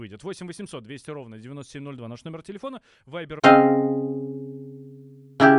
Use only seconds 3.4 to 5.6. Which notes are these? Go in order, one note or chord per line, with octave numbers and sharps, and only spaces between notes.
C#3 C4 D#5 F5
C#3 E4 G4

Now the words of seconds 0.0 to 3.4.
выйдет. 8 800 200 ровно 9702 наш номер телефона, Вайбер,